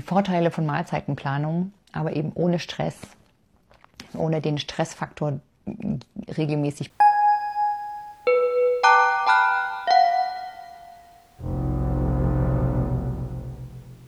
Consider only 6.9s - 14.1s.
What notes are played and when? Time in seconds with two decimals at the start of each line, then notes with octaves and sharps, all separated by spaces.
7.00 G#5
8.27 B4
8.83 G5 A5 A#5 D6 F#6
9.27 G5 A5 B5 F6 F#6
9.87 F5 F#5
11.40 F1 B1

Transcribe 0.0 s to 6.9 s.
Vorteile von Mahlzeitenplanung, aber eben ohne Stress, ohne den Stressfaktor regelmäßig